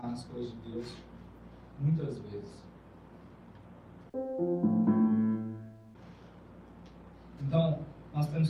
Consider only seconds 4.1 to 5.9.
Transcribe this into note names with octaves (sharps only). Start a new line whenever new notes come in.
C4
F3
A2
A2